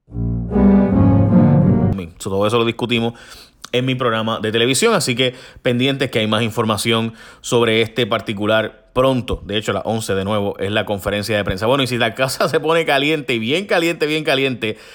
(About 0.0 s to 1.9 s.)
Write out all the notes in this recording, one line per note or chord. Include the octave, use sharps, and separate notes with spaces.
A#1
C2 G3 G#3 B3
F1 D#2 G#2 F3 C#4
G#2 B2 D3 F3 F#3 A#3
F1 B1 G2 F#3 A#3